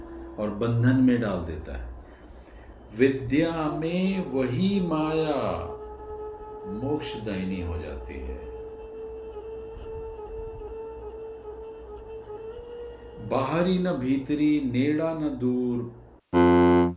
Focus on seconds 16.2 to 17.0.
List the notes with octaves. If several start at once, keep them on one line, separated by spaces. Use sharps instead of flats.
F2